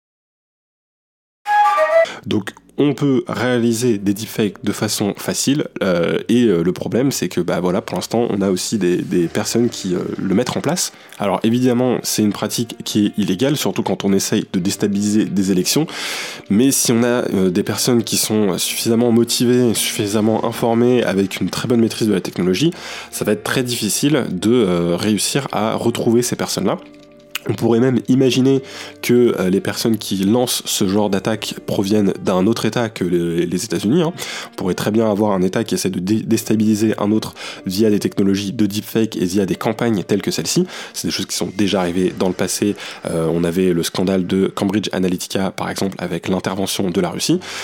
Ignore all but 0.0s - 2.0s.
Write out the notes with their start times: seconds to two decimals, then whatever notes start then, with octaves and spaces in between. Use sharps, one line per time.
1.47 G#5
1.64 D6
1.76 D#5
1.90 E5